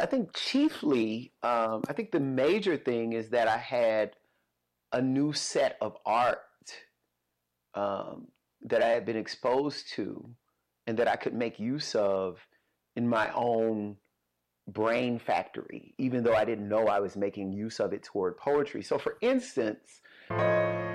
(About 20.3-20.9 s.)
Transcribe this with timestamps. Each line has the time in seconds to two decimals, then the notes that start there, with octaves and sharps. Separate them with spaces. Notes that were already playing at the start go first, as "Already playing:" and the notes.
Already playing: A2 F3 A3
20.38 C#5 D#5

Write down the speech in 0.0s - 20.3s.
I think chiefly, um, I think the major thing is that I had a new set of art um, that I had been exposed to and that I could make use of in my own brain factory, even though I didn't know I was making use of it toward poetry. So, for instance,